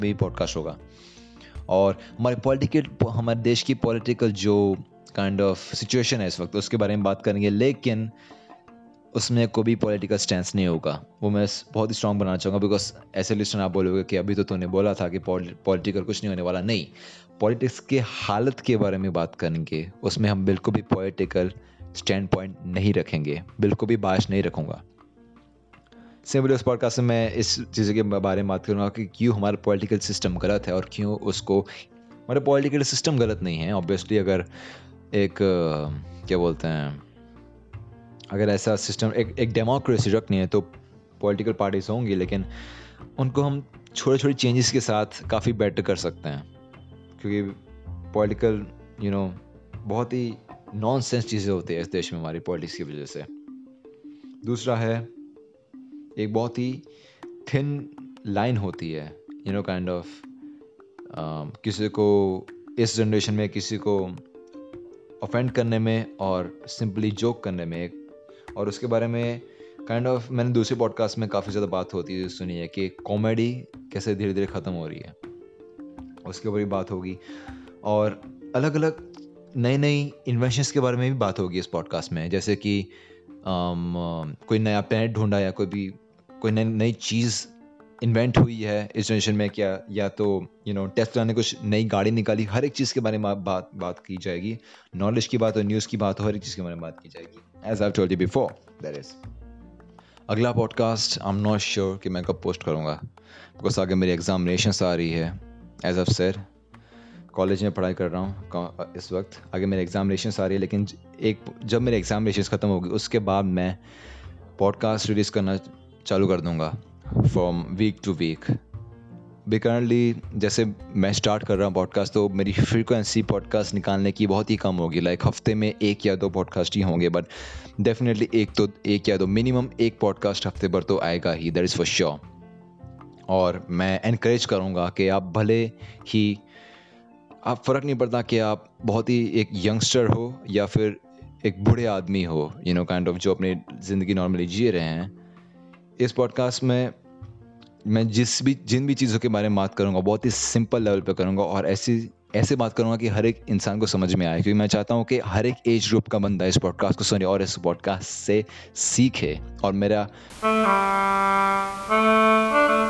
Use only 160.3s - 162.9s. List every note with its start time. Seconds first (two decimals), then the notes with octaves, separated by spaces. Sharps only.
160.43 A3
160.65 G3
161.90 A3
162.52 D4
162.68 A3